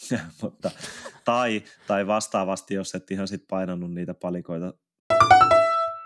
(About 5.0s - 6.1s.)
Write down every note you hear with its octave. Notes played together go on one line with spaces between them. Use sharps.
E5
D6
F#5
E6
E5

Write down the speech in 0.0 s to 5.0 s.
Mutta, tai, tai vastaavasti, jos et ihan sit painanut niitä palikoita